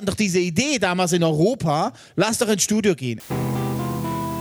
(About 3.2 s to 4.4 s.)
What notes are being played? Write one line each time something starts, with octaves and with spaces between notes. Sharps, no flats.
E2 C3 E3 G#3 B3 G4
G4
F4
E4